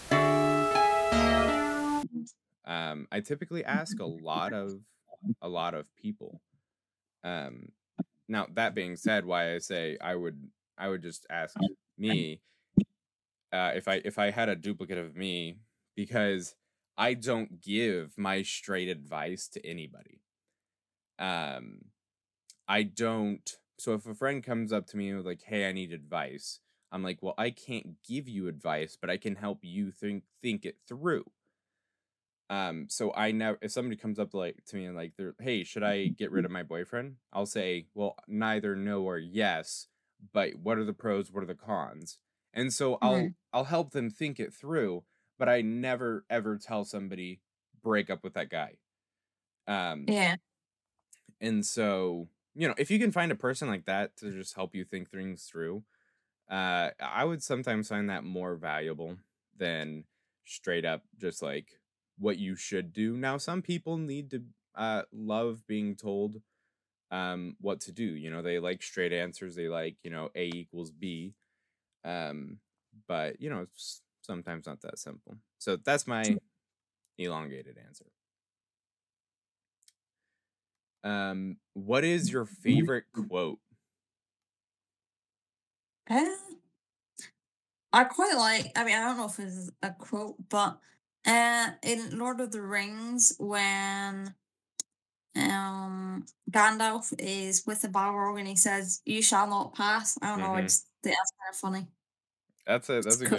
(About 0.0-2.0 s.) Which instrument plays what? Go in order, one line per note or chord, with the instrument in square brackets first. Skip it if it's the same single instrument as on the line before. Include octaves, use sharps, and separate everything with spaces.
[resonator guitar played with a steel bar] D3 F#4 D5 [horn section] G#4 E5
[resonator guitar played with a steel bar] A4 G#5
[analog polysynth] D2 A#3 D#5
D4